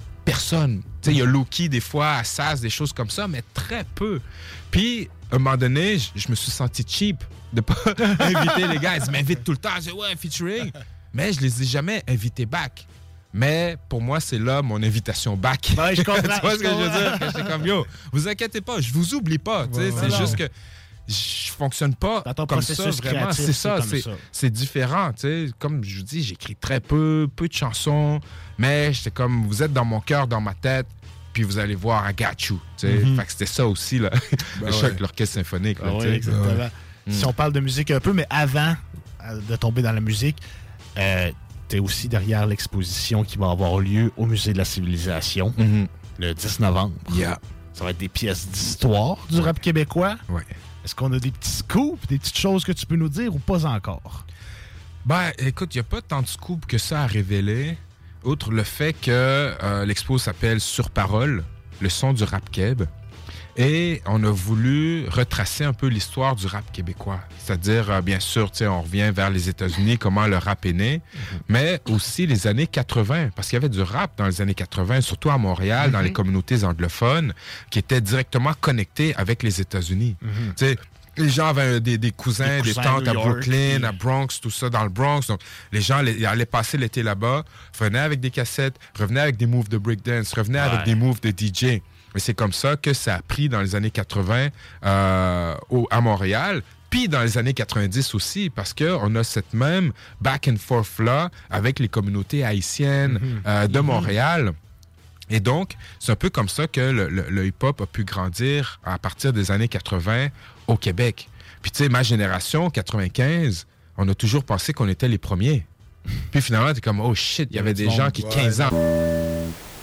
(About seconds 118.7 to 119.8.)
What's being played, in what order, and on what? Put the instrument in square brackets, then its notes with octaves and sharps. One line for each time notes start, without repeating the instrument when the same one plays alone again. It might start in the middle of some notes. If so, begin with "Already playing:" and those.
[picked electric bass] E2 [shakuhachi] D5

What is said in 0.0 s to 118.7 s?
personne. Tu sais, il y a Loki des fois, Assas, des choses comme ça, mais très peu. Puis, à un moment donné, je- je me suis senti cheap de pas inviter les gars. Ils m'invitent tout le temps. Je dis, ouais, featuring. Mais je les ai jamais invités back. Mais pour moi, c'est là mon invitation back. Ouais, je comprends, tu vois ce que je veux dire? Que comme, yo, vous inquiétez pas, je vous oublie pas. tu sais, Ouais, c'est juste que je fonctionne pas ton comme ça, vraiment. C'est c'est ça, c'est c'est différent. tu sais. Comme je vous dis, j'écris très peu, peu de chansons, mais j'étais comme, vous êtes dans mon cœur, dans ma tête, puis vous allez voir I got you. tu sais. Mhm. Fait que c'était ça aussi, là, Ben le choc ouais. l'orchestre symphonique. là, Ah exactement. Mm. Si on parle de musique un peu, mais avant euh, de tomber dans la musique, euh, t'es aussi derrière l'exposition qui va avoir lieu au Musée de la Civilisation Mhm. le 10 novembre. Yeah. Ça va être des pièces d'histoire du rap québécois. Ouais. Est-ce qu'on a des petits scoops, des petites choses que tu peux nous dire ou pas encore? Ben, écoute, il n'y a pas tant de scoop que ça à révéler, outre le fait que euh, l'expo s'appelle Sur Parole, le son du rap keb. Et on a voulu retracer un peu l'histoire du rap québécois. C'est-à-dire, euh, bien sûr, tu sais, on revient vers les États-Unis, comment le rap est né, mais aussi les années 80, parce qu'il y avait du rap dans les années 80, surtout à Montréal, dans les communautés anglophones, qui étaient directement connectées avec les États-Unis. Tu sais, Les gens avaient des, des cousins, Des cousins tantes à Brooklyn, à Bronx, tout ça, dans le Bronx. Donc, les gens les- allaient passer l'été là-bas, revenaient avec des cassettes, revenaient avec des moves de breakdance, revenaient Ouais. avec des moves de DJ. Et c'est comme ça que ça a pris dans les années 80 euh, au- à Montréal. Puis dans les années 90 aussi, parce qu'on a cette même back and forth-là avec les communautés haïtiennes euh, de Montréal. Et donc, c'est un peu comme ça que le, le- le hip-hop a pu grandir à partir des années 80 au Québec. Puis tu sais, ma génération, 95, on a toujours pensé qu'on était les premiers. Puis finalement, t'es comme, oh shit, il y avait des gens qui, Ouais, 15 ans